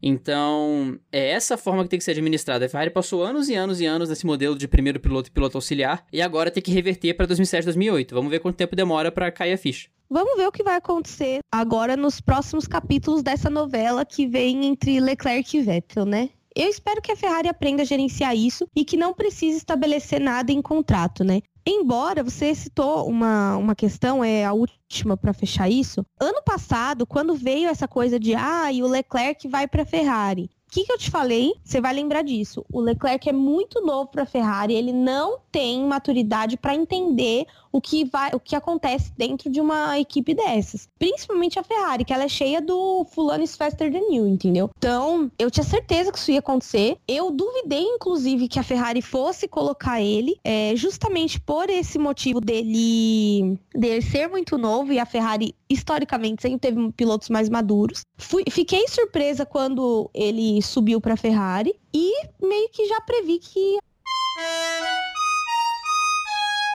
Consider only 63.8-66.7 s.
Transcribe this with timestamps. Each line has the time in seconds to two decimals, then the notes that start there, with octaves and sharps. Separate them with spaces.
64.06 C6
64.37 E4
64.81 F#5
65.15 D#6
65.47 A#5
65.85 D#6
66.27 G#5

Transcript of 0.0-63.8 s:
Então, é essa forma que tem que ser administrada. A Ferrari passou anos e anos e anos nesse modelo de primeiro piloto e piloto auxiliar, e agora tem que reverter para 2007 2008. Vamos ver quanto tempo demora para cair a ficha. Vamos ver o que vai acontecer agora nos próximos capítulos dessa novela que vem entre Leclerc e Vettel, né? Eu espero que a Ferrari aprenda a gerenciar isso e que não precise estabelecer nada em contrato, né? Embora você citou uma, uma questão, é a última para fechar isso. Ano passado, quando veio essa coisa de ah, e o Leclerc vai para a Ferrari, o que, que eu te falei? Você vai lembrar disso. O Leclerc é muito novo para a Ferrari, ele não tem maturidade para entender o que vai, o que acontece dentro de uma equipe dessas. Principalmente a Ferrari, que ela é cheia do fulano is faster than you, entendeu? Então, eu tinha certeza que isso ia acontecer. Eu duvidei, inclusive, que a Ferrari fosse colocar ele, é, justamente por esse motivo dele, dele ser muito novo e a Ferrari historicamente sempre teve pilotos mais maduros. Fui, fiquei surpresa quando ele subiu para a Ferrari e meio que já previ que